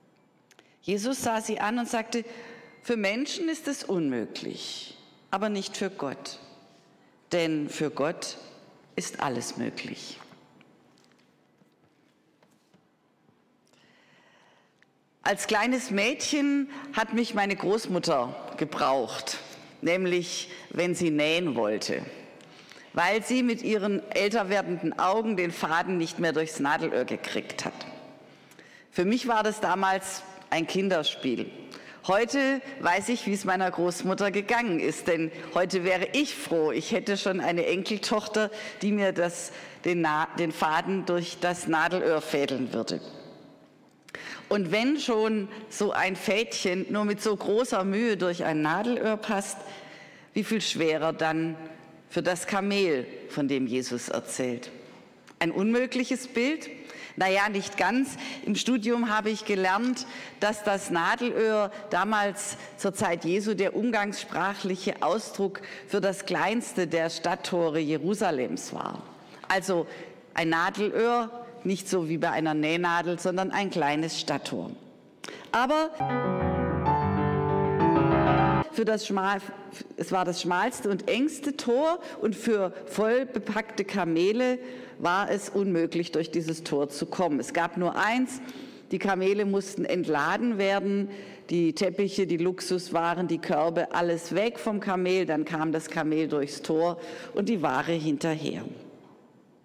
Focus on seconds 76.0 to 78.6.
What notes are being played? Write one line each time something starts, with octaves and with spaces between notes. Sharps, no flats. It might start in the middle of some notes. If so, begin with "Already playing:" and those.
Already playing: C#3 G5
B3
F#3
E2
B3
C#3
D3 A5
G2
D3
G3
G3
G3
E3 A5
C#3
C#2
C#3 F#5
G3 G5